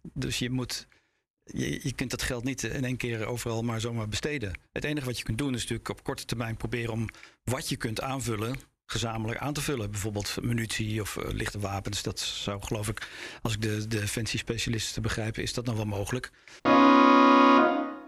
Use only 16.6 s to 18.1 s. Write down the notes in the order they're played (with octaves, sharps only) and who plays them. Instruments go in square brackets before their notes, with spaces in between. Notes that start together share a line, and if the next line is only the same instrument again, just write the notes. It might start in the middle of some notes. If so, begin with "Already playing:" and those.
[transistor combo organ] B3 C#4 D#4 F4